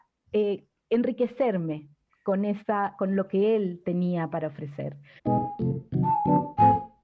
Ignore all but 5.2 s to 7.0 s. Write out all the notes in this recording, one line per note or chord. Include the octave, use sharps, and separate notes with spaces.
B2 G#3 B3 D#4 G#5
C3 F3 A3
C3 D#3 F#3
A5
G#5
D3 F#3 B3 D4 A5
A2 F3 A3 C4 G#5